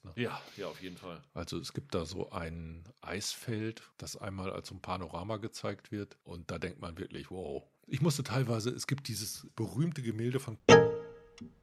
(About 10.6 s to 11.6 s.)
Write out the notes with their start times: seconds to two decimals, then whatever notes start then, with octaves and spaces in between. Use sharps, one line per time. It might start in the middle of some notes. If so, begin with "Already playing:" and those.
10.69 A1 A4 A#4 D#5 G#5